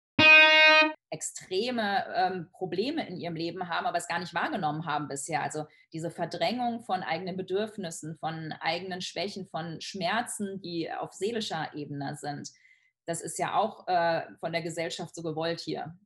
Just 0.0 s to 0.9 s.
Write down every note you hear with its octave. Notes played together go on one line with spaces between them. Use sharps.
D#4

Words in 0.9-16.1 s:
extreme ähm, Probleme in ihrem Leben haben, aber es gar nicht wahrgenommen haben bisher. Also diese Verdrängung von eigenen Bedürfnissen, von eigenen Schwächen, von Schmerzen, die auf seelischer Ebene sind, das ist ja auch äh, von der Gesellschaft so gewollt hier.